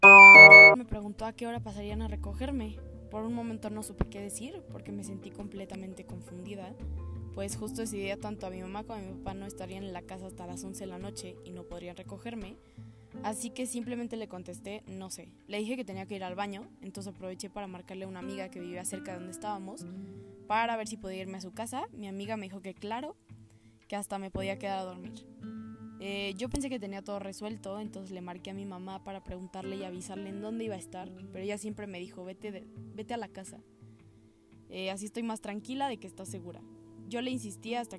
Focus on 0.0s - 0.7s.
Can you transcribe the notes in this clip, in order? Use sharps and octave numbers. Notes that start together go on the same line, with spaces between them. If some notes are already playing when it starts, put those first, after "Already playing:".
G3 D#7
D7
D#3 C#7
C#7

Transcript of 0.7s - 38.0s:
me preguntó a qué hora pasarían a recogerme. Por un momento no supe qué decir porque me sentí completamente confundida, pues justo ese tanto a mi mamá como a mi papá no estarían en la casa hasta las 11 de la noche y no podrían recogerme, así que simplemente le contesté no sé. Le dije que tenía que ir al baño, entonces aproveché para marcarle a una amiga que vivía cerca de donde estábamos para ver si podía irme a su casa. Mi amiga me dijo que claro, que hasta me podía quedar a dormir. Eh, yo pensé que tenía todo resuelto, entonces le marqué a mi mamá para preguntarle y avisarle en dónde iba a estar, pero ella siempre me dijo, vete, vete a la casa. Eh, así estoy más tranquila de que estás segura. Yo le insistí hasta